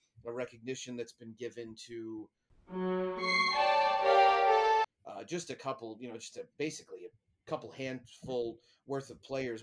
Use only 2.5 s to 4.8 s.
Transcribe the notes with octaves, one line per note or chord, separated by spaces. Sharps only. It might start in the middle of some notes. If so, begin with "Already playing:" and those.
F#3
C#6 C7
C#5 D5 G5 A5
G4 A#4 C#5 D5 F5
A4 A5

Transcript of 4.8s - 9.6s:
uh, just a couple, you know, just a, basically a couple handful worth of players.